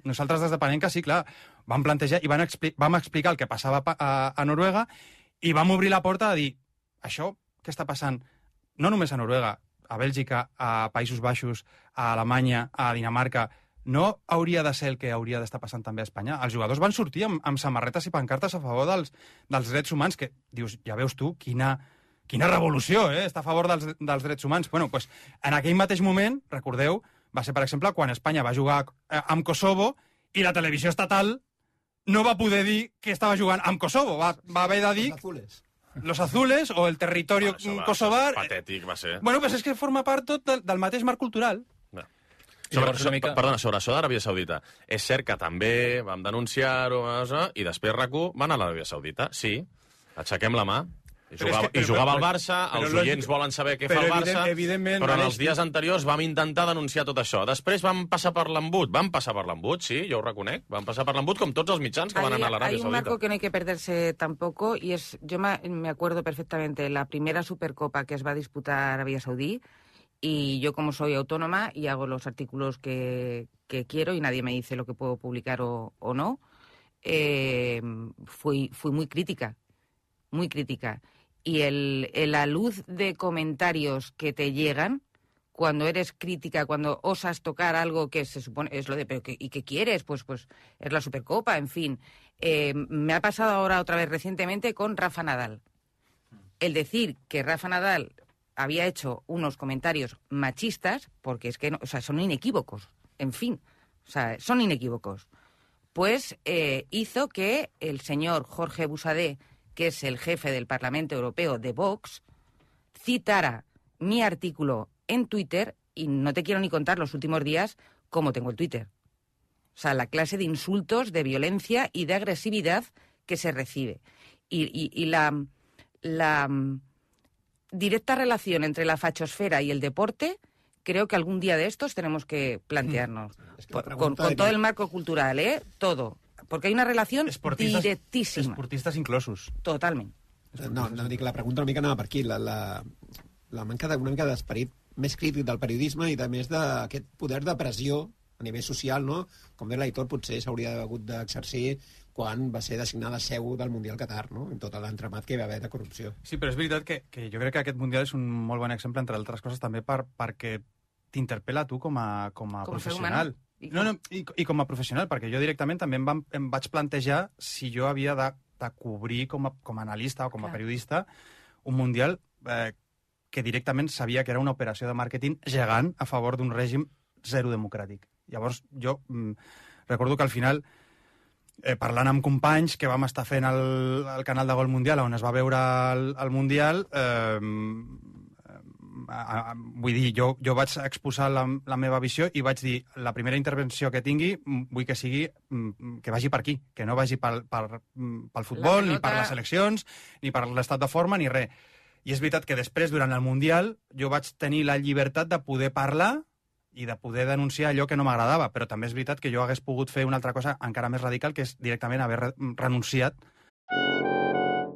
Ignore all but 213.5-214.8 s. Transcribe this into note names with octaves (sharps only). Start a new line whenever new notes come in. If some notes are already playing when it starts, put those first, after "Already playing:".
F#1 F#2 D3 F#5
G5
F#5